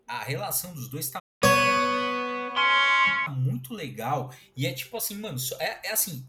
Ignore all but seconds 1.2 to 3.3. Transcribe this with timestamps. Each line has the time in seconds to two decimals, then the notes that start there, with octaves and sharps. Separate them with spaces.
1.43 B3 C#5
2.58 C#4 C6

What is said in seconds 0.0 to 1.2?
a relação dos dois tá